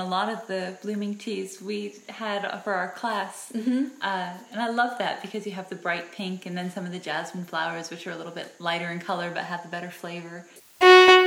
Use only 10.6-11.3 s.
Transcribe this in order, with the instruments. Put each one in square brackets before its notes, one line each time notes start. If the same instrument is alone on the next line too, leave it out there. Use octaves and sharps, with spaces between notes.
[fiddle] F#4